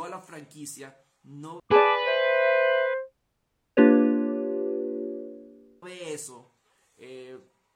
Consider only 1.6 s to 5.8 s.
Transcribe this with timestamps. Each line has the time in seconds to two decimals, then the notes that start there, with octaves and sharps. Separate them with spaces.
1.71 G#4 B4 D5 A5 D6
2.06 C5 E5
3.77 A#3 D4 F4 G4 B4 C#5